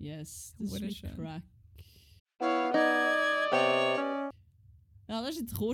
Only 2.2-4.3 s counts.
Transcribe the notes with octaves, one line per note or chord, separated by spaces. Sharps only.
B3 E4 C#5 F5
D#4 D5 D#5 G#6
C3 B3 G4 C#5
C#4